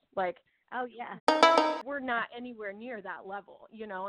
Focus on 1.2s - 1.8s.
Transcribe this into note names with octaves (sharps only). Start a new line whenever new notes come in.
D#4
E4
D#4